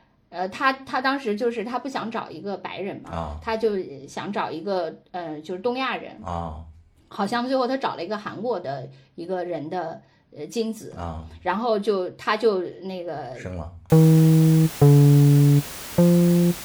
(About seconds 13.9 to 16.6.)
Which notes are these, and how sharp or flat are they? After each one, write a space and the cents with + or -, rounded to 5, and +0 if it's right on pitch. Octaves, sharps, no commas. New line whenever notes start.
D#3 +45
D3 -40
F3 -10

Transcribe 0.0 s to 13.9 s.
呃，他他当时就是他不想找一个白人嘛，啊他就想找一个呃就是东亚人，啊。好像最后他找了一个韩国的一个人的呃精子，啊，然后就他就那个生了，